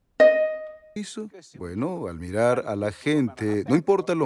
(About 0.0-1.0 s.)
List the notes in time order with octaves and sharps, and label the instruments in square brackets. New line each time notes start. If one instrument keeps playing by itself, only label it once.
[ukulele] D#5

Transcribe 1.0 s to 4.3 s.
hizo? Bueno, al mirar a la gente, no importa lo